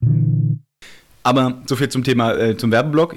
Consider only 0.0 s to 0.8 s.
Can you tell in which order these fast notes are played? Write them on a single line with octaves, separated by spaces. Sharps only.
A#2 D3 E3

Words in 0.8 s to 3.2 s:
Aber so viel zum Thema, äh, zum Werbeblock.